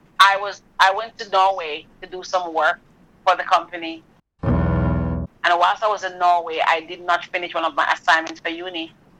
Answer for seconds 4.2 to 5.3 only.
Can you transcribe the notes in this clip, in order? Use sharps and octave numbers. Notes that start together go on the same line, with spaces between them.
B1 E2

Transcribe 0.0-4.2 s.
I was I went to Norway to do some work for the company.